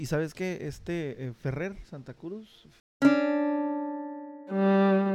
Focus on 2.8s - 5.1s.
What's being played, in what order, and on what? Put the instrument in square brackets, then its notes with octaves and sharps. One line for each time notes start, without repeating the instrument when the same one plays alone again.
[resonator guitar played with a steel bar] C#4 D4
[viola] G3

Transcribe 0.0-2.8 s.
Y sabes que este eh, Ferrer Santa Cruz,